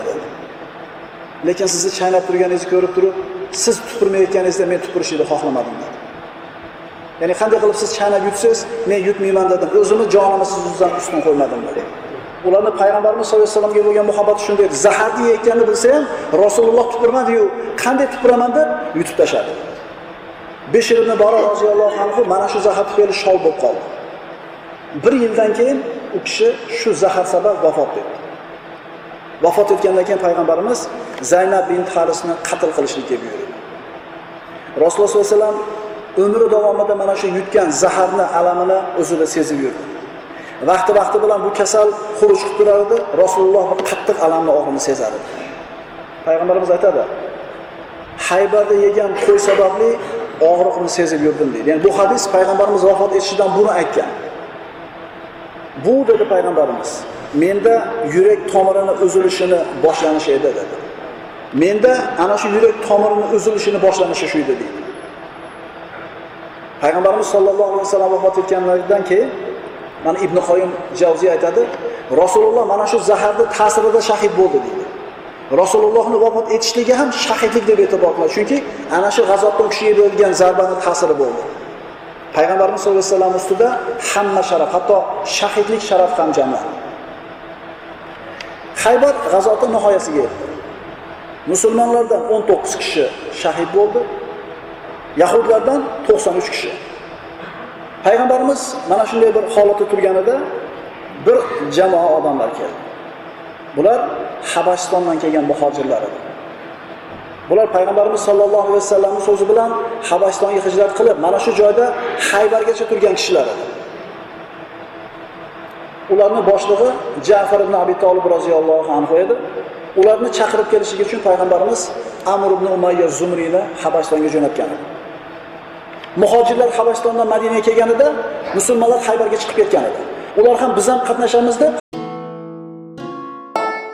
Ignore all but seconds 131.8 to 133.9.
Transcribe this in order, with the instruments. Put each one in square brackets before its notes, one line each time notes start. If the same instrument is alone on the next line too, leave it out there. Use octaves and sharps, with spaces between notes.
[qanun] E3 A3 B3
C#4 F4
[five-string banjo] A4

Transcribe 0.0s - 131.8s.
dedi. Lekin sizni chaynab turganingizni ko'rib turib siz tupurmayotganingizda men tupurishingni xohlamadim dedi. Ya'ni qanday qilib siz chaynab yutsangiz men yutmayman dedim. O'zimni jonimni siz ustidan ustun qo'ymadim dedi. Ularni payg'ambarimiz sallallohu alayhi vasallamga bo'lgan muhabbati shunday edi. Zaharni yeyotganini bilsa ham rasululloh tupurmadiyu qanday tupuraman deb yutib tashladi. Beshir ibn baro roziyallohu anhu mana shu zahar tufayli shol bo'lib qoldi. Bir yildan keyin u kishi shu zahar sabab vafot etdi. Vafot etgandan keyin payg'ambarimiz zaynab bint harisni qatl qilishlikka buyurdi. Rasululloh sollallohu alayhi vasallam umri davomida mana shu yutgan zaharni alamini o'zida sezib yurdi. Vaqti vaqti bilan bu kasal xuruj qilib turardi. Rasululloh bir qattiq alamni og'rini sezar edi payg'ambarimiz aytadi haybarda yegan qo'y sababli og'riqni sezib yurdim deydi. Ya'ni bu hadis payg'ambarimiz vafot etishidan buni aytgan. Bu dedi payg'ambarimiz menda yurak tomirini uzilishini boshlanishi edi dedi. Menda ana shu yurak tomirini uzilishini boshlanishi shu edi deydi. Payg'ambarimiz sollallohu alayhi vasallam vafot etganlaridan keyin mana ibn qoyim javziy aytadi rasululloh mana shu zaharni ta'sirida shahid bo'ldi deydi. Rasulullohni vafot etishligi ham shahidlik deb e'tibor qiladi chunki ana shu g'azotda u kishiga berilgan zarbani ta'siri bo'ldi. Payg'ambarimiz sallallohu alayhi vasallam ustida hamma sharaf hatto shahidlik sharaf ham jamlandi. Haybar g'azoti nihoyasiga yetdi. Musulmonlardan 19 kishi shahid bo'ldi yahudlardan 93 kishi. Payg'ambarimiz mana shunday bir holatda turganida bir jamoa odamlar keldi. Bular habashistondan kelgan muhojirlar edi. Bular payg'ambarimiz sollallohu alayhi vasallamni so'zi bilan habashistonga hijrat qilib mana shu joyda haybargacha turgan kishilar edi. Ularni boshlig'i jafar ibn abi tolib roziyallohu anhu edi. Ularni chaqirib kelishligi uchun payg'ambarimiz amr ibn umayya zumriyni habashistonga jo'natgan edi. Muhojirlar habashistondan madinaga kelganida musulmonlar haybarga chiqib ketgan edi. Ular ham biz ham qatnashamiz deb